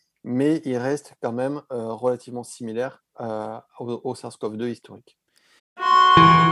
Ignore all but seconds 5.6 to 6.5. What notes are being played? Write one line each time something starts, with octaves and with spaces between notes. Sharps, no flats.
F#4 C6
E3